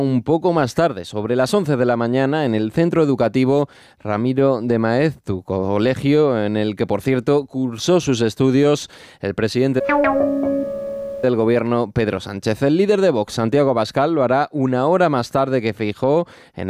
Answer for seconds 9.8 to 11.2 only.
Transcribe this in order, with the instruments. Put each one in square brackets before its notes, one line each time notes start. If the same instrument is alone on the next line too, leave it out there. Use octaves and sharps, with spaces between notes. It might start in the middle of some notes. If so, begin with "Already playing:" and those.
Already playing: [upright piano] C#5
[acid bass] D4
[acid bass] C#4 [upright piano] D#5
[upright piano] D5
C#5